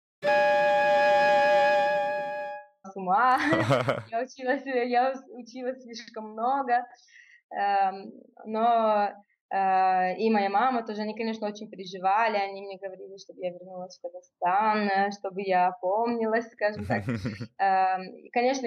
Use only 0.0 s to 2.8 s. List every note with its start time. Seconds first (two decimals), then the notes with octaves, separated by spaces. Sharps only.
0.23 D5 G#5